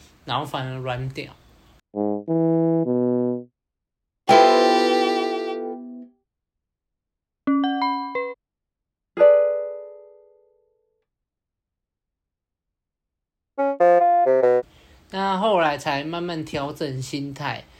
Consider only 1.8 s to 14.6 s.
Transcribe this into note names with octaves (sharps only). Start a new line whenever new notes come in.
G#2
E3
B2
B3 E4 F4 G4 A4 B4 C5 G5
C#4
F#5
B5
B4
G#4 A4 B4 D5
C#4
F3
F4
C3
B2